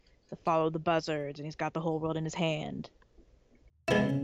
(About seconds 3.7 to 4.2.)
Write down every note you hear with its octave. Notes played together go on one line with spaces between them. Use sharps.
C3 G#3 B3 C4 E4
C#3 C#4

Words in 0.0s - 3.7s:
to follow the buzzards and he's got the whole world in his hand